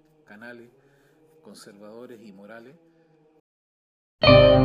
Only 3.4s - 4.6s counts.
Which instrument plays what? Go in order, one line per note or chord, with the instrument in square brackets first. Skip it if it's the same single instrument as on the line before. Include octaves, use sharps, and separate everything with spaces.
[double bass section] G#1 C3 C4 [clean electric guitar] D5 D#5